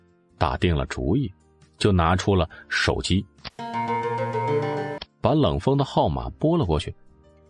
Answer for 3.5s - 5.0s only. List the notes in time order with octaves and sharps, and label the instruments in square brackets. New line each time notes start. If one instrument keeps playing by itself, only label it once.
[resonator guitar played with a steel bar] A#3
A#2
[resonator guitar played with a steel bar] A#2 [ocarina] A#4
[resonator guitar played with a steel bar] A#2 [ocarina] A#4
[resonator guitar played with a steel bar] A#2 [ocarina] C5
[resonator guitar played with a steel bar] A#2 [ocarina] A4
[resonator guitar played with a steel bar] D3 [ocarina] A4
[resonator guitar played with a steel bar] G3
[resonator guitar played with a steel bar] G3 [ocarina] A4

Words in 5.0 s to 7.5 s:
把冷风的号码拨了过去。